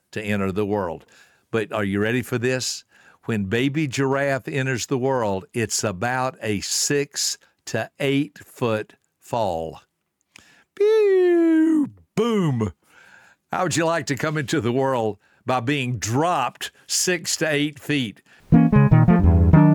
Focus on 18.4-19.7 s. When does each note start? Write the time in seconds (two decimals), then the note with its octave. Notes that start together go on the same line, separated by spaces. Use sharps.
18.52 E3 A#3 C#4
18.72 C#3 G#3
18.91 A#2 D#3
19.08 F3 A3
19.19 E2 G2
19.53 D#3 F#3 G3 D4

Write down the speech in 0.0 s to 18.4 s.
to enter the world. But are you ready for this? when baby giraffe enters the world, it's about a six to eight foot fall. Pew, boom. How would you like to come into the world by being dropped six to eight feet